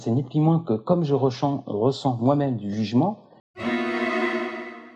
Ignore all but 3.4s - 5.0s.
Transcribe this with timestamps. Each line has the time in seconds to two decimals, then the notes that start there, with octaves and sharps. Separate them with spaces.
3.59 A#3 B3 D#4 F4 F#4 E5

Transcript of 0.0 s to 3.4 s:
C'est ni plus ni moins que comme je ressens moi-même du jugement,